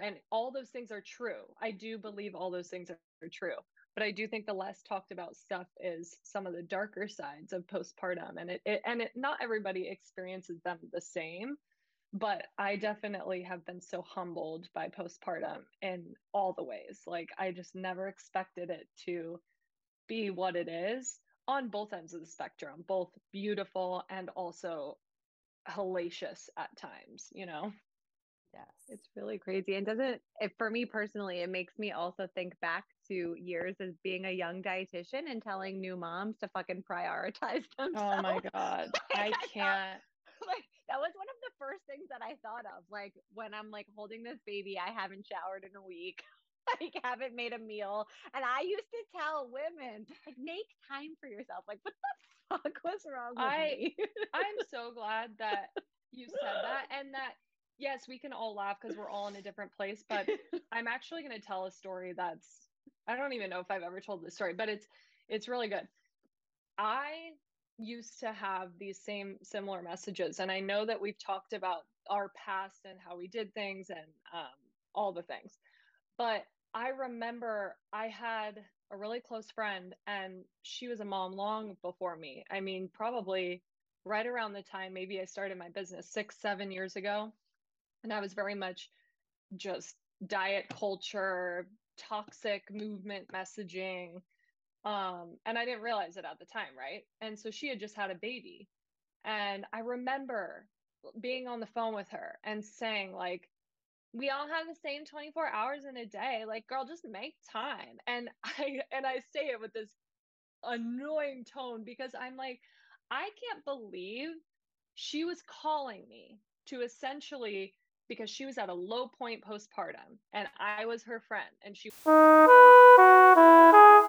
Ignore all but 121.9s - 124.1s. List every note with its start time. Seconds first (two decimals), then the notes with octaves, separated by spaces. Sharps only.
122.07 D#4
122.47 B4
122.98 F#4
123.36 E4
123.73 G#4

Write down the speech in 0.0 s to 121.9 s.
And all those things are true. I do believe all those things are, true but I do think the less talked about stuff is some of the darker sides of postpartum and it, it and it not everybody experiences them the same but I definitely have been so humbled by postpartum in all the ways. Like I just never expected it to be what it is on both ends of the spectrum, both beautiful and also hellacious at times, you know? Yes. It's really crazy. And doesn't it for me personally, it makes me also think back to years as being a young dietitian and telling new moms to fucking prioritize oh themselves. Oh my God. I can't. like that was one of the first things that I thought of. Like when I'm like holding this baby, I haven't showered in a week. like haven't made a meal. And I used to tell women, like, make time for yourself. Like, what the fuck was wrong with I, me? I'm so glad that you said that and that yes, we can all laugh because we're all in a different place, but I'm actually gonna tell a story that's I don't even know if I've ever told this story, but it's it's really good. I used to have these same similar messages and i know that we've talked about our past and how we did things and um, all the things but I remember I had a really close friend and she was a mom long before me. I mean, probably right around the time maybe I started my business six, seven years ago. And I was very much just diet culture, toxic movement messaging. Um, and I didn't realize it at the time, right? And so she had just had a baby. And I remember being on the phone with her and saying, like, we all have the same 24 hours in a day. Like girl just make time. And i and i say it with this annoying tone because i'm like i can't believe she was calling me to essentially because she was at a low point postpartum and i was her friend and she